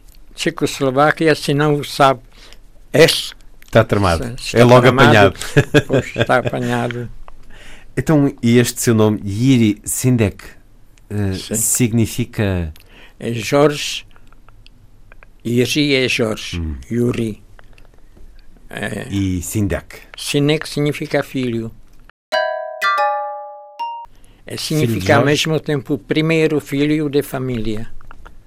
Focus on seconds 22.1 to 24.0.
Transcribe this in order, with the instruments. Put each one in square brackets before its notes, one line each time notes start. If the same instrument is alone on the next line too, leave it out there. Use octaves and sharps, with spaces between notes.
[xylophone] D#5 E5 F#5 B5 G6 G#6
D6 F6 G6 A6 B6 D#7
D5 G#5 A6 D#7
A#5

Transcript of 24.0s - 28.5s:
É, significa ao mesmo tempo primeiro filho de família.